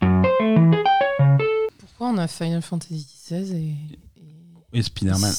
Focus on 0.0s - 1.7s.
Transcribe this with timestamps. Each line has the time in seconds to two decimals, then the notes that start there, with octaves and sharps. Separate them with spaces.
0.02 F#2
0.24 C5
0.40 A3
0.56 E3
0.72 G#4
0.86 G5
1.01 C#5
1.19 C#3
1.40 A4